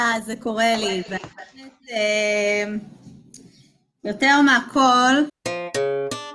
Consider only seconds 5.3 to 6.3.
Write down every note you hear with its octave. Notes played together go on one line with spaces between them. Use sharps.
F3
C#3
D4